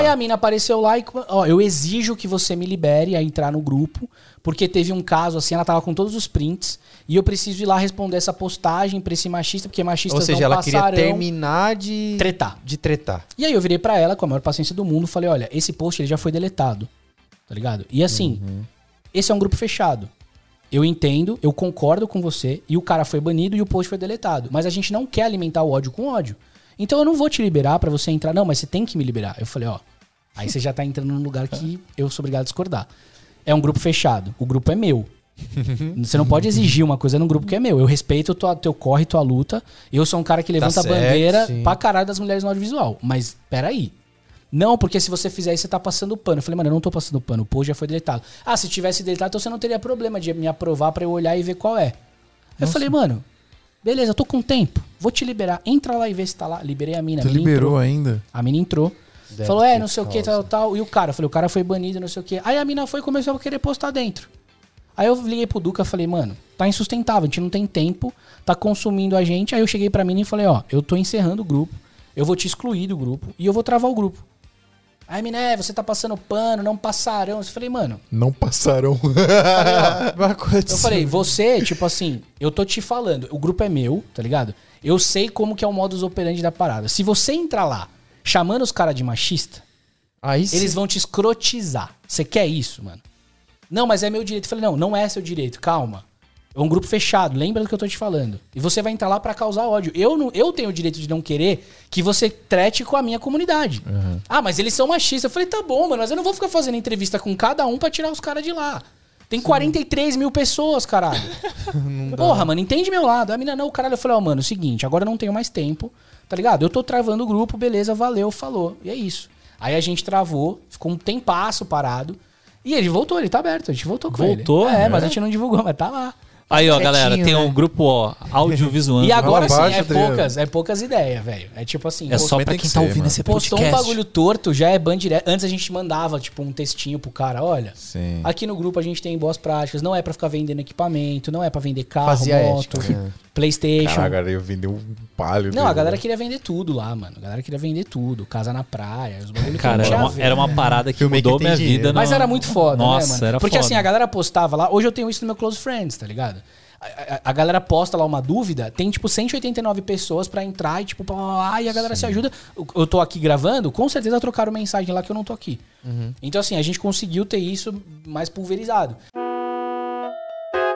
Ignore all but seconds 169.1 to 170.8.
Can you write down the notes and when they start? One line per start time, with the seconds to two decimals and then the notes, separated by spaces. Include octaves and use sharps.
169.16 B3 F4 G#4
170.03 E5 F5
170.30 E5
170.54 F#4 G#4 C5 E5 G#5 D#6 G#6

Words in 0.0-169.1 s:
Aí a mina apareceu lá e, ó, eu exijo que você me libere a entrar no grupo, porque teve um caso assim, ela tava com todos os prints, e eu preciso ir lá responder essa postagem pra esse machista, porque machistas Ou seja, não ela queria terminar de... tretar. De tretar. E aí eu virei pra ela com a maior paciência do mundo, falei, olha, esse post ele já foi deletado, tá ligado? E assim, esse é um grupo fechado. Eu entendo, eu concordo com você, e o cara foi banido e o post foi deletado. Mas a gente não quer alimentar o ódio com ódio. Então eu não vou te liberar pra você entrar. Não, mas você tem que me liberar. Eu falei, ó. Aí você já tá entrando num lugar que eu sou obrigado a discordar. É um grupo fechado. O grupo é meu. Você não pode exigir uma coisa num grupo que é meu. Eu respeito o tua, teu corre, tua luta. Eu sou um cara que levanta a certo, bandeira sim. pra caralho das mulheres no audiovisual. Mas peraí. Não, porque se você fizer isso, você tá passando pano. Eu falei, mano, eu não tô passando pano. O post já foi deletado. Ah, se tivesse deletado, então você não teria problema de me aprovar pra eu olhar e ver qual é. Eu falei, mano, beleza, eu tô com tempo. Vou te liberar. Entra lá e vê se tá lá. Liberei a mina. Você a mina liberou entrou. ainda? A mina entrou. Deve Falou, é, não sei o que, tal, tal. E o cara, eu falei, o cara foi banido, não sei o que. Aí a mina foi e começou a querer postar dentro. Aí eu liguei pro Duca e falei, mano, tá insustentável, a gente não tem tempo, tá consumindo a gente. Aí eu cheguei pra mina e falei, ó, eu tô encerrando o grupo, eu vou te excluir do grupo e eu vou travar o grupo. Aí a mina, é, você tá passando pano, não passarão. Eu falei, mano, Não passarão. Vai acontecer. eu falei, você, tipo assim, eu tô te falando, o grupo é meu, tá ligado? Eu sei como que é o modus operandi da parada. Se você entrar lá chamando os caras de machista, Aí sim. eles vão te escrotizar. Você quer isso, mano? Não, mas é meu direito. Eu falei, não, não é seu direito, calma. É um grupo fechado, lembra do que eu tô te falando. E você vai entrar lá pra causar ódio. Eu, não, eu tenho o direito de não querer que você trete com a minha comunidade. Ah, mas eles são machistas. Eu falei, tá bom, mano, mas eu não vou ficar fazendo entrevista com cada um pra tirar os caras de lá. Tem 43 mil pessoas, caralho. Porra, mano, entende meu lado. A mina, não, caralho. Eu falei, ó, mano, é o seguinte, agora eu não tenho mais tempo, tá ligado? Eu tô travando o grupo, beleza, valeu, falou. E é isso. Aí a gente travou, ficou um tempasso parado. E ele voltou, ele tá aberto, a gente voltou com Voltou? ele. É, É. mas a gente não divulgou, mas tá lá. Aí, ó, galera, tem né? um grupo, ó, audiovisual. E agora sim, é poucas, é poucas ideias, velho. É tipo assim, É só pra tem quem que tá ser, ouvindo mano. esse Postou podcast. um bagulho torto, já é ban direto. Antes a gente mandava, tipo, um textinho pro cara, olha. Sim. Aqui no grupo a gente tem boas práticas, não é pra ficar vendendo equipamento, não é pra vender carro, Fazia moto, ética, né? Playstation. Caraca, eu vendi um palho. Não, a galera queria vender tudo lá, mano. A galera queria vender tudo. Casa na praia, os bagulhos que Cara, não era tinha uma, era uma né? parada que que mudou tem minha dinheiro. vida. Mas no- era muito foda, Nossa, né, mano? era Porque foda. assim, a galera postava lá. Hoje eu tenho isso no meu Close Friends, tá ligado? A, a- galera posta lá uma dúvida, tem tipo 189 pessoas pra entrar e tipo, ah, e a galera se ajuda. Eu- Eu tô aqui gravando, com certeza trocaram mensagem lá que eu não tô aqui. Então assim, a gente conseguiu ter isso mais pulverizado.